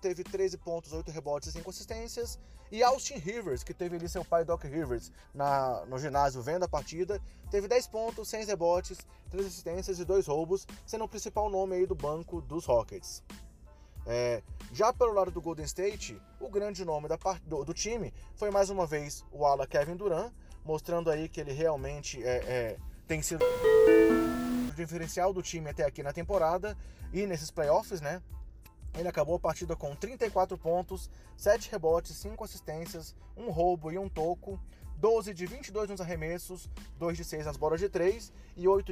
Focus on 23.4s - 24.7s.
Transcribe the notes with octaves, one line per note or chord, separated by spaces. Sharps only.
B4
A4
E4
B3